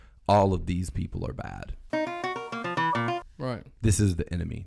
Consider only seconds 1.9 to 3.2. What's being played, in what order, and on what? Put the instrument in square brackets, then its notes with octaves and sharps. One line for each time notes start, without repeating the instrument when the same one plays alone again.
[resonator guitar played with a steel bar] D#4
F4
F#4
A#4
A#3
F3
E3
A#2
F4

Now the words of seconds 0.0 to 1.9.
all of these people are bad.